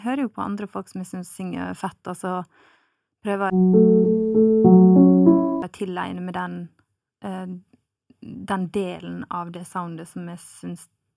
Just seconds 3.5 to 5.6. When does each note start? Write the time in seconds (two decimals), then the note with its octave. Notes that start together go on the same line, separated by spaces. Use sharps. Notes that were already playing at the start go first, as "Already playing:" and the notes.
Already playing: F#3
3.73 A3
4.04 A3
4.34 A3
4.64 F#3
4.95 C#4
5.26 E4